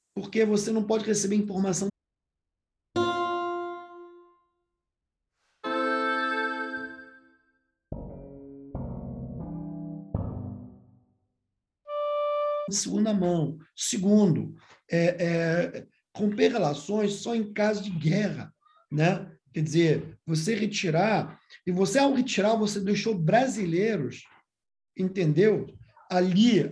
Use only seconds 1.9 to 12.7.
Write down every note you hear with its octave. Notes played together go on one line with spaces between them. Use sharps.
F4
C4 E4 A4 C5 G6
F#1
C#3
E1 C2 F#3 A#3
E3 G3 A#3 D4
G2 B2
D5